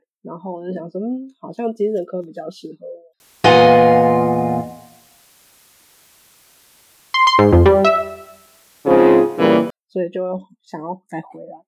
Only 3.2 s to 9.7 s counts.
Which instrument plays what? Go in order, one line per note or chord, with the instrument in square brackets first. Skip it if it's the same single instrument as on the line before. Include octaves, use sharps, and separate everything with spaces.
[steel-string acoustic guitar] E2 A#2 F4 D#5 F#5 G#5
[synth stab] C6
C6
G#2
F2
G3
E5
[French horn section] G#2 C#3 F3 C4 F4 G#4
A#2 C#3 E3 G3 A#3